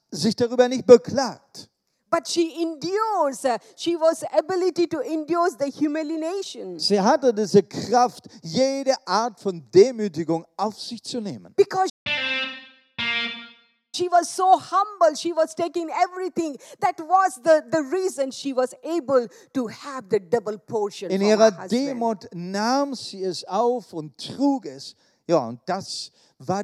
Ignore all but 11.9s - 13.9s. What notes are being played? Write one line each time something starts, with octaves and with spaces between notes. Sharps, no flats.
D4
C4
A#3